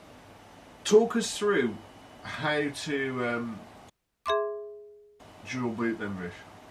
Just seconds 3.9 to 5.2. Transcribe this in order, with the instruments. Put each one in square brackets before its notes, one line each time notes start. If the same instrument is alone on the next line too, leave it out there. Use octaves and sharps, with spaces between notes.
[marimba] G#4 E5 C6 D6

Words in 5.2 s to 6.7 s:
dual boot them, Vish.